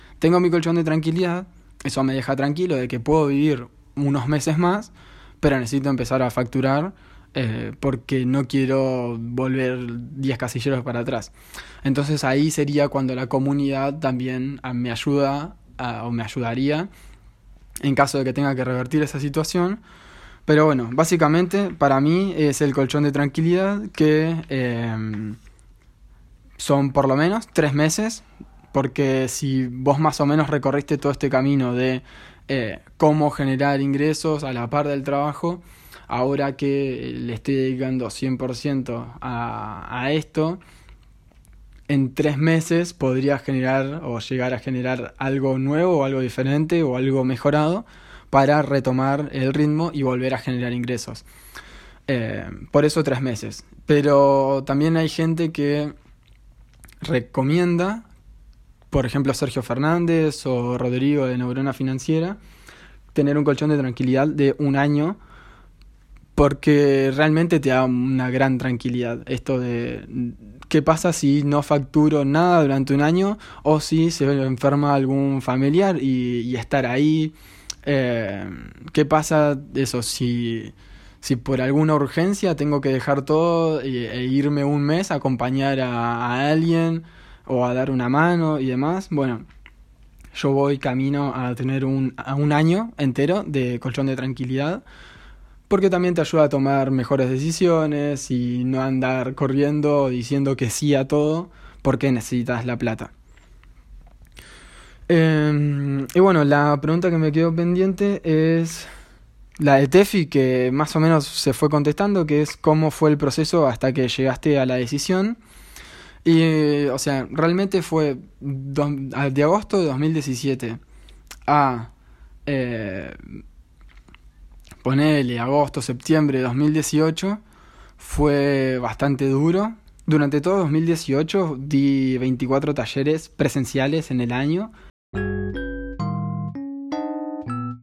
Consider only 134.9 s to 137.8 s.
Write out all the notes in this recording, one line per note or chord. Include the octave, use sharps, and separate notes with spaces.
G#1 G2 G3 F#4 G#4 G#6
G1 C#4 B4 G6
A2 D#3 G3 F5 C6
C#4
D4 D#4 C5 D#5 F#5 A5
A#2 B3 E6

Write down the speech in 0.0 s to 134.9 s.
Tengo mi colchón de tranquilidad, eso me deja tranquilo de que puedo vivir unos meses más, pero necesito empezar a facturar eh, porque no quiero volver 10 casilleros para atrás. Entonces ahí sería cuando la comunidad también ah, me ayuda o me ayudaría en caso de que tenga que revertir esa situación. Pero bueno, básicamente para mí es el colchón de tranquilidad que em, son por lo menos tres meses, porque si vos más o menos recorriste todo este camino de eh, cómo generar ingresos a la par del trabajo, ahora que le estoy dedicando 100% a, a esto, en tres meses podría generar o llegar a generar algo nuevo o algo diferente o algo mejorado para retomar el ritmo y volver a generar ingresos. Eh, por eso tres meses. Pero también hay gente que recomienda, por ejemplo Sergio Fernández o Rodrigo de Neurona Financiera, tener un colchón de tranquilidad de un año porque realmente te da una gran tranquilidad esto de qué pasa si no facturo nada durante un año o si se enferma algún familiar y, estar ahí. Eh, ¿Qué pasa eso si, si por alguna urgencia tengo que dejar todo e, irme un mes a acompañar a, alguien o a dar una mano y demás? Bueno, yo voy camino a tener un, un año entero de colchón de tranquilidad porque también te ayuda a tomar mejores decisiones y no andar corriendo diciendo que sí a todo porque necesitas la plata. Em, y bueno, la pregunta que me quedó pendiente es la de Tefi, que más o menos se fue contestando, que es cómo fue el proceso hasta que llegaste a la decisión. Y, o sea, realmente fue de agosto de 2017 a eh, ponele agosto, septiembre de 2018, fue bastante duro. Durante todo 2018 di 24 talleres presenciales en el año